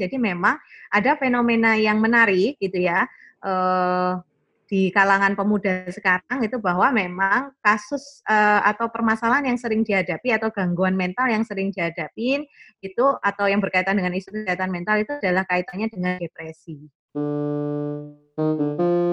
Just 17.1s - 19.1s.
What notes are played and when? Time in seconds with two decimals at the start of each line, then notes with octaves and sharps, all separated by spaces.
17.16 D3
18.38 D#3
18.58 D3
18.79 F3